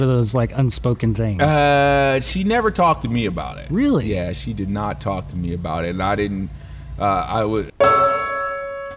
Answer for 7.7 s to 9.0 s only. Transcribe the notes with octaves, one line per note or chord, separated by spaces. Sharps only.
C#5 E6